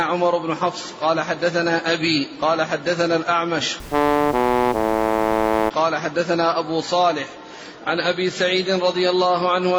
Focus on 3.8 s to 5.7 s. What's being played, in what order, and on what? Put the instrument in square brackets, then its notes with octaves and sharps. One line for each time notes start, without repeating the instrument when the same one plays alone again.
[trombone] D3
B2
A2